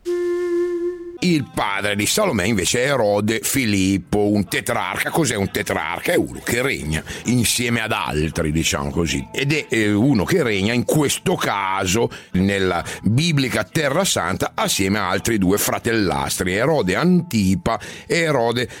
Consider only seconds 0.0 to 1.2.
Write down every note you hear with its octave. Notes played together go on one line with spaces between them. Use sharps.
F4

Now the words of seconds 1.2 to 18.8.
Il padre di Salomè invece è Erode Filippo, un tetrarca. Cos'è un tetrarca? È uno che regna insieme ad altri, diciamo così. Ed è eh, uno che regna in questo caso nella biblica Terra Santa assieme a altri due fratellastri, Erode Antipa e Erode